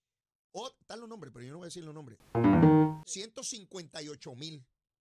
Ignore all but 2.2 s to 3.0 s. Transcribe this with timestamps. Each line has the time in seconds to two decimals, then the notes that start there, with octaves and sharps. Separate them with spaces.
2.35 A#2
2.44 G2
2.53 E2
2.62 D#3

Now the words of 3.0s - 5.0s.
158 mil.